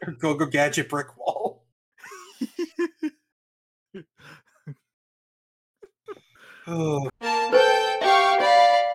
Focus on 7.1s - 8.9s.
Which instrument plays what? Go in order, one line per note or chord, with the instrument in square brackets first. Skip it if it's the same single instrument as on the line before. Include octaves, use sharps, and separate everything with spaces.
[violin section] A#3 A#4 A5
[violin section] A4 G5 G6 [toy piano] B4 C5 G#5
[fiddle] G4 [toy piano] E5 [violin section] F5 G5 C#6
[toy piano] C#5 [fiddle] D5 F5 [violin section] B5